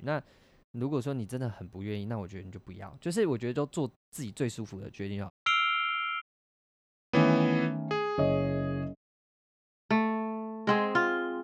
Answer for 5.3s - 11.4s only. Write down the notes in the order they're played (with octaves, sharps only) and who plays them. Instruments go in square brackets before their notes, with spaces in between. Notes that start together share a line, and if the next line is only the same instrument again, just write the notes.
[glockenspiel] E6 F6 C7 D7 F7 G7
[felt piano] D#3 A3 C#4 [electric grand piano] E3 B3
[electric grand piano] G#4
[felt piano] F#1 C#5 D#5
[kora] A3
G#3 C4 G#4
F4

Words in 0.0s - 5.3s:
那如果说你真的很不愿意，那我觉得你就不要。就是我觉得都做自己最舒服的决定啊。